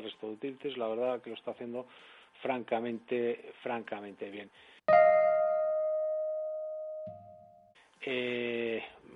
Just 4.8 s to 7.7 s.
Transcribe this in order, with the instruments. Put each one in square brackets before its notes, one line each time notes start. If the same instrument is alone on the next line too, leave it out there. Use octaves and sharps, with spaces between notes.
[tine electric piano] D#5 F5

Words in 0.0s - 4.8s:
el resto de utilities, la verdad que lo está haciendo francamente, francamente bien.